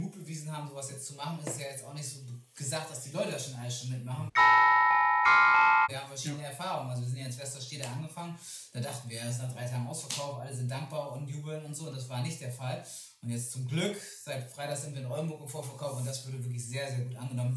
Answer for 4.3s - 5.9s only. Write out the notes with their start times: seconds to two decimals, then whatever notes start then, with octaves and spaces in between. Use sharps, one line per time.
4.35 G#5 A5 B5 E6 A#6 C#7
4.90 G#5
5.25 C6 D6 F6 C7 C#7 D#7
5.54 A5